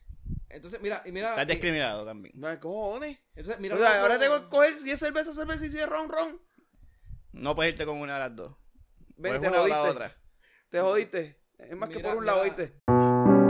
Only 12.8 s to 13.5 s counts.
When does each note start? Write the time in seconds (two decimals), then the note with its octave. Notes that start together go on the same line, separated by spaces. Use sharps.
12.88 B2
13.25 G3 C#4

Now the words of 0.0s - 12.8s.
Entonces, mira, y mira... Estás discriminado también. No, cojones. entonces, mira o sea, ahora tengo que coger si es cerveza, cerveza y si es ron, ron. No puedes irte con una de las dos. Ven, te una o la jodiste. otra. Te jodiste. Es más que por un lado, ¿oíste?